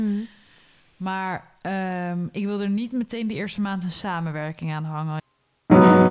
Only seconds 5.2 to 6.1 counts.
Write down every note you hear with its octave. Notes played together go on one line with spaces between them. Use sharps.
G#2 F#3 B3